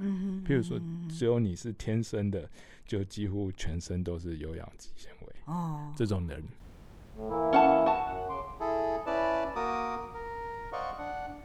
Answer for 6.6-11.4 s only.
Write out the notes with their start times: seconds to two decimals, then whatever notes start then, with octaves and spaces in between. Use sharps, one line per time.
7.14 A2
7.30 E3 A#3 E4
7.53 C#4 F#5 A5
7.86 F#4 A5
8.07 F#2 F#5
8.29 C#3 C6 D6
8.60 E4 G#4 A4
9.06 C#4 E4 B4 D5 A5
9.56 A#3 F#4 A#4 D6 D#6
10.14 A#4
10.73 C5 D5 D#5 F5 F#5 C#6
10.98 D4 F#5